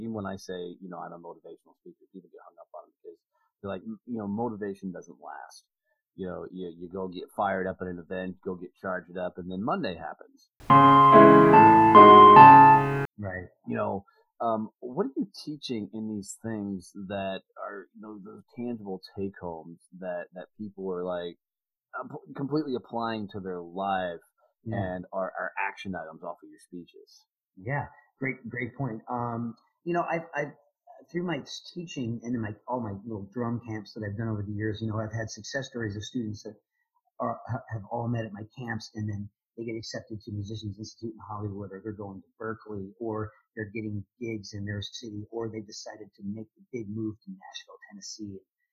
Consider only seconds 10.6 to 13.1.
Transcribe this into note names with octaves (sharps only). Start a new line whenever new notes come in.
C#3 C6
C6
E3 G#3 C#4 E4
A2 A5
G#3 D#4 F#4 C6
C#3 A5